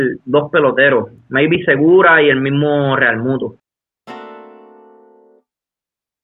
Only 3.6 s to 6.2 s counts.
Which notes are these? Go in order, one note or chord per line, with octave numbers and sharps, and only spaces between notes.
A3 A#3 C4 D4 F#4 A4